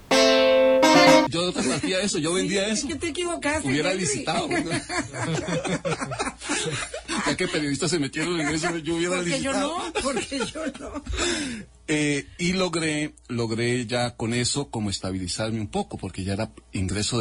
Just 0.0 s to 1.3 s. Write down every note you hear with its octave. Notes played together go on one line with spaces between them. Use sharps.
A3 C4
C4 D#4
D4 F4
C4 D#4